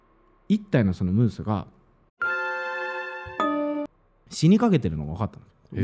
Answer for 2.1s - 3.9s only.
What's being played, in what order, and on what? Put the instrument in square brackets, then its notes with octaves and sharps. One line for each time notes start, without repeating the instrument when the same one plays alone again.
[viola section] F#4 C5 A5 [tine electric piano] F6
[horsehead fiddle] D4 D5 [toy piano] D#5 D#6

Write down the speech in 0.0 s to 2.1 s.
一体のそのムースが